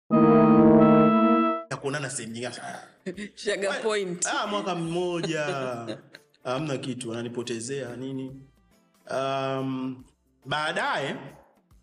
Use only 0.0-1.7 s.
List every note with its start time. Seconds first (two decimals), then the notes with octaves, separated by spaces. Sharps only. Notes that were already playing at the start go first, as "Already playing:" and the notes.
0.12 D#3 A3 A#3 E4 D#5
0.80 E5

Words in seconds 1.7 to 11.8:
ya kuonana sehemu nyingine. Point. ah, mwaka mmoja. Hamna kitu ananipotezea nini? Um, baadaye